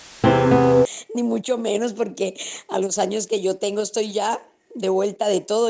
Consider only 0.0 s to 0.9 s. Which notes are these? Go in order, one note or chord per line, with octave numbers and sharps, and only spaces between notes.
E2 C3 E3 C4
B3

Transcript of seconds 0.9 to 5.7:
ni mucho menos, porque a los años que yo tengo estoy ya de vuelta de todo